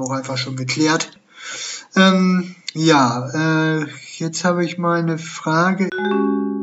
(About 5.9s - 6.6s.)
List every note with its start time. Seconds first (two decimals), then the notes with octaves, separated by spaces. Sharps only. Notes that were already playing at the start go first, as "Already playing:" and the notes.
5.92 F#4
5.98 G#3
6.05 G4
6.11 C#4